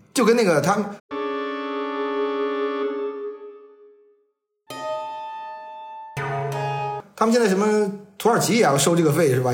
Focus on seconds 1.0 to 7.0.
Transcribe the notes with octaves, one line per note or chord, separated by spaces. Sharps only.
C#4 D4 G#4 A4
D#5 A5
A2 C#3
D#4 G#5